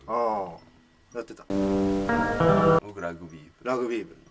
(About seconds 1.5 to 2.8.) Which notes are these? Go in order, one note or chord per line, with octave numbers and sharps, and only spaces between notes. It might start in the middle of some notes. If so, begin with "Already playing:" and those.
Already playing: G2
G#2 A#3
E3
G3
E3